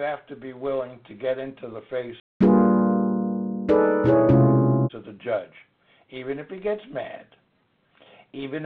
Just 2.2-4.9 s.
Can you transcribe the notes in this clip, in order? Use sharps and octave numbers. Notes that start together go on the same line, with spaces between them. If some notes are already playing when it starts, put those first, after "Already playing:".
G3 A#3 D4 F4 G#4 B4
D#4 G#4 A4 B4 D5
B2 E4 G#4 C#5
C3 G#3 A3 C#4 E4 F4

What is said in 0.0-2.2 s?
have to be willing to get into the face